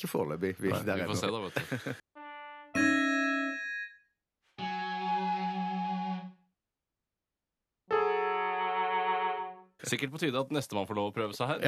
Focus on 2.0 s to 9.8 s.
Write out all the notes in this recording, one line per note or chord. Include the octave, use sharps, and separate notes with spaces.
D4
C#4 D#4 E5 G#6 A#6 D#7
F#3 G#5
F#3 G#4 A4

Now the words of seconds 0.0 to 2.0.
Ikke foreløpig. Vi er Vi får se, da, vet du.